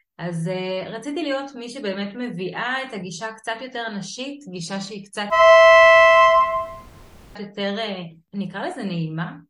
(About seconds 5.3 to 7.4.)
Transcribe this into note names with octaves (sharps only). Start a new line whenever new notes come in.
E5 C6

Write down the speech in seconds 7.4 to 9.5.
יותר, נקרא לזה נעימה,